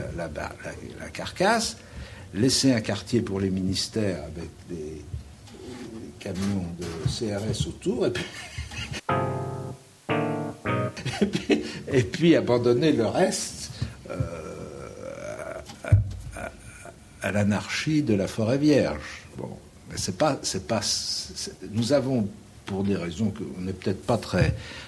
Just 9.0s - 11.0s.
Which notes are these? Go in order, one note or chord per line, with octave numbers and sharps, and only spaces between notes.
G1 C3 F3 E4 G#4 A4
A2 D3 D#3 A3 A#3
G#2 B2 F#3 D#4